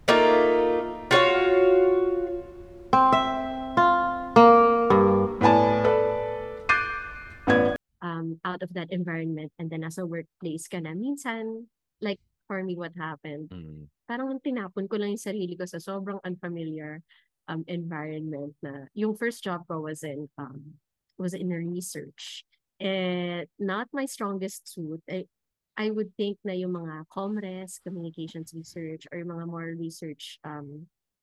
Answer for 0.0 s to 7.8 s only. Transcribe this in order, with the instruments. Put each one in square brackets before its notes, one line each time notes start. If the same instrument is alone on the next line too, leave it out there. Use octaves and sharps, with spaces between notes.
[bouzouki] A3 A#3 D#4 F4
F4 F#4 C#5 F5
[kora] C4
E5
F4
A#3
G2
[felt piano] A2 B3 D5 G#5 A5
A4 B4 D5
D6 F#6 G6 A6 C7 D#7
A1 B3 D5 G#6